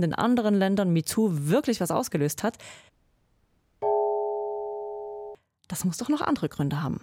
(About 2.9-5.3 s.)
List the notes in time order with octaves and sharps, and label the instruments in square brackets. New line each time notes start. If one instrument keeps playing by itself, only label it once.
[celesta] G#4 D5 E5 G5 A5